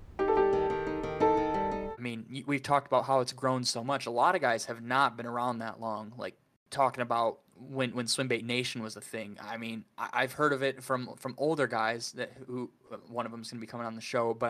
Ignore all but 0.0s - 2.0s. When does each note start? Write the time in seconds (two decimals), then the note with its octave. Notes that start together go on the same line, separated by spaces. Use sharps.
0.19 D#4 G4
0.28 A4
0.36 G3 G4
0.53 D#3
0.70 D#3
0.87 D#4
1.03 D#3
1.20 D#4 A4
1.37 D#3
1.54 G3
1.71 D#4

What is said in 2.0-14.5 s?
mean, we've talked about how it's grown so much. A lot of guys have not been around that long. Like talking about when when Swimbait Nation was a thing. I mean, I've heard of it from from older guys that who one of them is going to be coming on the show. But